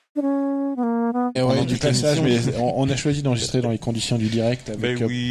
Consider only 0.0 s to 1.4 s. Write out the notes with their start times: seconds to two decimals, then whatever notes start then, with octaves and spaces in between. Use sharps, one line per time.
0.16 D4
0.22 C#4
0.76 B3
0.83 A#3
1.13 B3